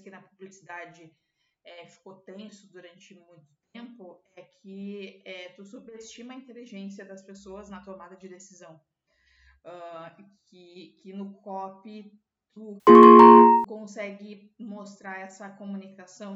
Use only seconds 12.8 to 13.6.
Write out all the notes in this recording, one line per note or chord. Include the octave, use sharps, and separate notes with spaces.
A#3 F4 G#4 C6
C#6
C6
A#5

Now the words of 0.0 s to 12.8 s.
que na publicidade é, ficou tenso durante muito tempo, é que é, tu subestima a inteligência das pessoas na tomada de decisão. Uh, que, que no copy tu